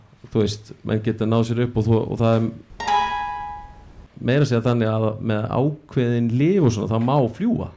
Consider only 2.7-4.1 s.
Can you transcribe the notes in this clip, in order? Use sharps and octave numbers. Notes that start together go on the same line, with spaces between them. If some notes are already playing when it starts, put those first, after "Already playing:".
A#5
G#5 B5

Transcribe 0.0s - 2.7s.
þú veist, menn geta náð sér upp og, þú, og það er